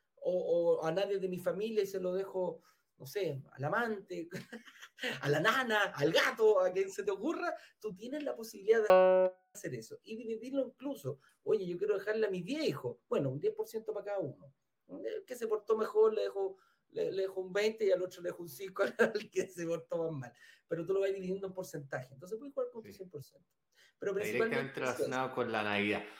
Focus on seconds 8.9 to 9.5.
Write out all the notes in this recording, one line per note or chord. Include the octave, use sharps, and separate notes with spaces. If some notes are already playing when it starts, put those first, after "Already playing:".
Already playing: F#3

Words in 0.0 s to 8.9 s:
O, o, a nadie de mi familia y se lo dejo no sé, al amante, a la nana, al gato, a quien se te ocurra, tú tienes la posibilidad de